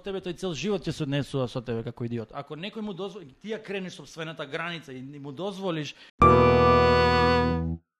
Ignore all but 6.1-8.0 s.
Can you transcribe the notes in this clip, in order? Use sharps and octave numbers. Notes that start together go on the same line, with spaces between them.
E2 B2 E3 A#3 B3 D6